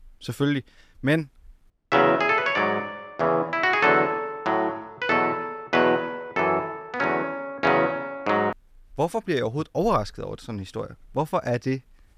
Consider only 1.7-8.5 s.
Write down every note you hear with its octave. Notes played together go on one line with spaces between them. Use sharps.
E2 C#3 F#3 E5
G#4
A4
B4
C#5
G#2 F#3 D5
E2 C#3 E3
E4
F#4
G#4
E2 D3 F#3 A4
A2 F#3
B4
E2 B2 F#3 A4
E2 B2 F#3 B4
F#2 E3 A4
B3
E2 D3 F#3 C#4
E2 C#3 F#3 C#4
G#2 F#3